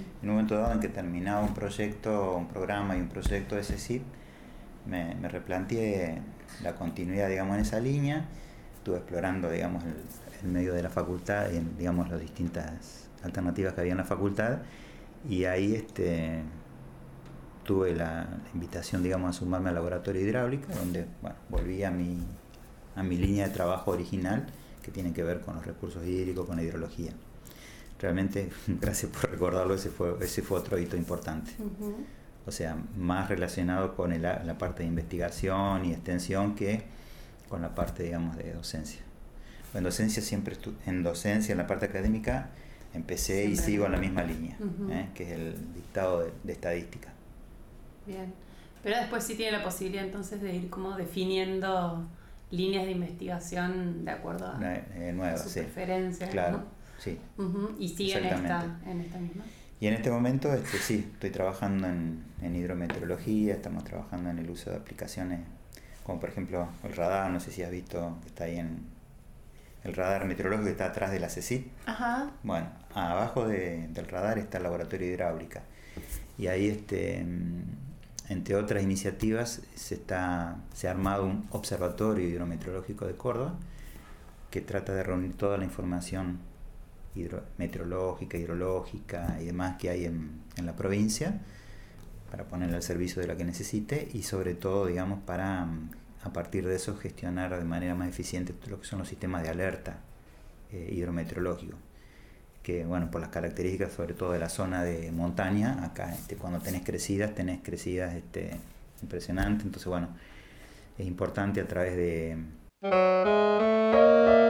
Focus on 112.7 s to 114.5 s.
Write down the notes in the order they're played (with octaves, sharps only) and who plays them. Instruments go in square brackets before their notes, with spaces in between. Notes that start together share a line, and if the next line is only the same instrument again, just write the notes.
[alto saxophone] G3
[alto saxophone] F#3 [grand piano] C5 D5
[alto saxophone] G#3 [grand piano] D5 E5
[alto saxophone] A3
[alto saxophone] A#3 [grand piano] C#5 D#5
[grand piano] D5 E5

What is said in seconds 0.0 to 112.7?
En un momento dado en que terminaba un proyecto, un programa y un proyecto de CECIT, me, me replanteé la continuidad, digamos, en esa línea. Estuve explorando, digamos, el, medio de la facultad, en, digamos, las distintas alternativas que había en la facultad. Y ahí este, tuve la, invitación, digamos, a sumarme al laboratorio hidráulica, donde, bueno, volví a mi, a mi línea de trabajo original, que tiene que ver con los recursos hídricos, con la hidrología. Realmente, gracias por recordarlo, ese fue, ese fue otro hito importante o sea, más relacionado con la parte de investigación y extensión que con la parte, digamos, de docencia. En docencia siempre, en docencia, en la parte académica, empecé y sigo en la misma línea, ¿eh? que es el dictado de, estadística. Bien, pero después sí tiene la posibilidad entonces de ir como definiendo líneas de investigación de acuerdo a, eh, sus preferencias. Claro, sí. Y sigue en esta, en esta misma. Y en este momento este, sí, estoy trabajando en, hidrometeorología, estamos trabajando en el uso de aplicaciones como por ejemplo el radar, no sé si has visto que está ahí en el radar meteorológico que está atrás de la CECIT. Ajá. Bueno, abajo del radar está el laboratorio de hidráulica. Y ahí, este, entre otras iniciativas, se, está, se ha armado un observatorio hidrometeorológico de Córdoba que trata de reunir toda la información meteorológica, hidrológica y demás que hay en, la provincia para ponerla al servicio de la que necesite y sobre todo, digamos, para mm, a partir de eso gestionar de manera más eficiente lo que son los sistemas de alerta eh, hidrometeorológico. Que, bueno, por las características, sobre todo de la zona de montaña, acá este, cuando tenés crecidas, tenés crecidas este, impresionantes, entonces, bueno, es importante a través de